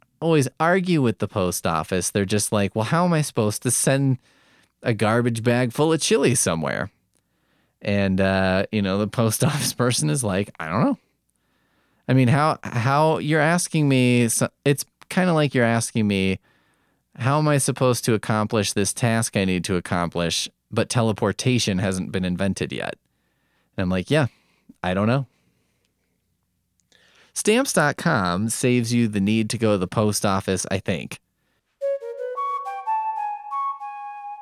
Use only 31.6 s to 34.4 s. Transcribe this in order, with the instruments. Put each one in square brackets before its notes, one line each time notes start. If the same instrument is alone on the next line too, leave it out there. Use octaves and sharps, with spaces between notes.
[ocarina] C#5
A#4
B4
C#6
G5
A5
G#5
C#6
G#5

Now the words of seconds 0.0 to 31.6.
always argue with the post office. They're just like, well, how am I supposed to send a garbage bag full of chili somewhere? And uh, you know, the post office person is like, I don't know. I mean, how how you're asking me? It's kind of like you're asking me, how am I supposed to accomplish this task I need to accomplish? But teleportation hasn't been invented yet. And I'm like, yeah, I don't know. Stamps.com saves you the need to go to the post office, I think.